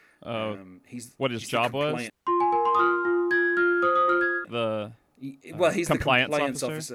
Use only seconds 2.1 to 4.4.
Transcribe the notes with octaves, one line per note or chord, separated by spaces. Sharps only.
F4 C6
G#5
A#4 G#5
C6
D#6
F4 F6
F4
F4 G#6
F4 F6
C5 D#6
D#6
F4 F6
G#6